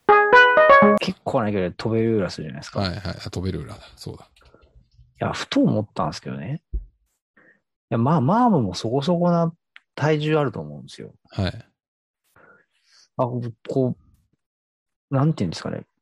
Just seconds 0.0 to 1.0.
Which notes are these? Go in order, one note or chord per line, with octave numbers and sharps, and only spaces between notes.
G#4
B4
D#5
C#5
G#3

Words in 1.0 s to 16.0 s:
結構な距離で飛べるらするじゃないですか。いはいはい。あ飛べるルーラーだ。そうだ。や、ふと思ったんですけどね。いや、まあ、マームもそこそこな体重あると思うんですよ。はい。あ、こう、なんていうんですかね。